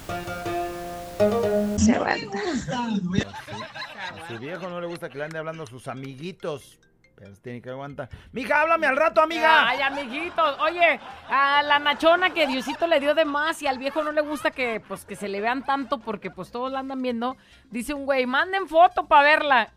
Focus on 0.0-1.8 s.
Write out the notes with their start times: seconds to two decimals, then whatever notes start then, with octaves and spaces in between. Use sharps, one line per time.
0.09 F3
0.27 F3
0.46 F3
1.20 G#3
1.32 A#3
1.43 G#3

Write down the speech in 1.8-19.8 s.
se aguanta. A su viejo no le gusta que le ande hablando a sus amiguitos. Tiene que aguantar. Mija, háblame al rato, amiga. Ay, amiguitos. Oye, a la nachona que Diosito le dio de más y al viejo no le gusta que, pues, que se le vean tanto porque, pues, todos la andan viendo. Dice un güey, manden foto para verla.